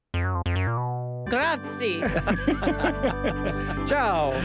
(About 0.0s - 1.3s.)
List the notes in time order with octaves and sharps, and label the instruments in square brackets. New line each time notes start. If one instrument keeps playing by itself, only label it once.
[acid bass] F2
F#2
F2
F2
F#2
A#2
B2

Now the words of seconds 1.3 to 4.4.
Grazie. Ciao.